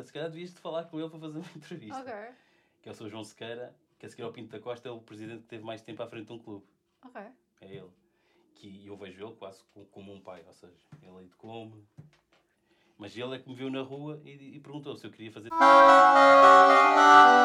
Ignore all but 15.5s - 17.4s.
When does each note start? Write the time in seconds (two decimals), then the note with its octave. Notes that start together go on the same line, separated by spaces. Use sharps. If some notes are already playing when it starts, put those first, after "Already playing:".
Already playing: E4
15.60 C#4 F5 G5
15.87 E5 F#5
16.02 C#4
16.15 D#5 F5
16.42 G4 E5 F#5
16.69 D#5 F5
16.84 D4
16.96 E5 F#5
17.24 B3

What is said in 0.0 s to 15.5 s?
Se calhar devias de falar com ele para fazer uma entrevista. Ok. Que é o Sr. João Sequeira, que a seguir ao Pinto da Costa é o presidente que teve mais tempo à frente de um clube. Ok. É ele. Que eu vejo ele quase co- como um pai, ou seja, ele aí de come. Mas ele é que me viu na rua e, e perguntou se eu queria fazer